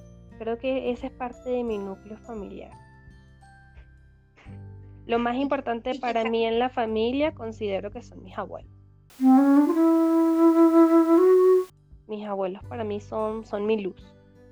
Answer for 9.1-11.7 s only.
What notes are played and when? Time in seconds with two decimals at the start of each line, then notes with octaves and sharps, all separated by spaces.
9.20 C4
9.38 C#4
9.57 D4
9.68 F4
9.74 E4
11.18 F#4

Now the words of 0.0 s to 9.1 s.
Creo que esa es parte de mi núcleo familiar. Lo más importante para mí en la familia considero que son mis abuelos.